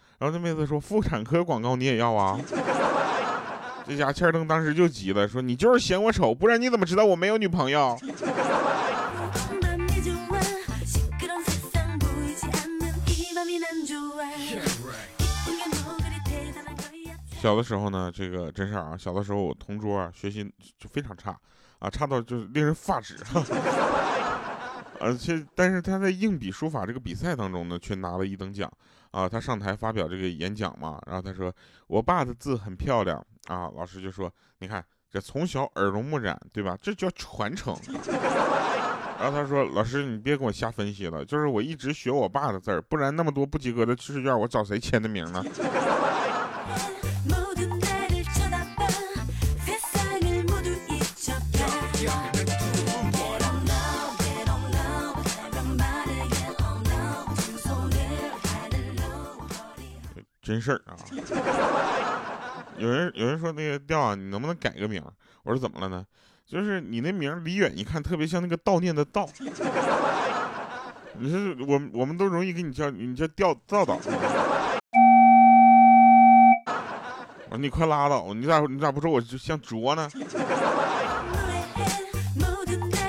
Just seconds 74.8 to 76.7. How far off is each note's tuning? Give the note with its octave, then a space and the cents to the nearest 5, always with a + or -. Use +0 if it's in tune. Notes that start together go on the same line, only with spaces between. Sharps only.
A#3 +0 G5 -40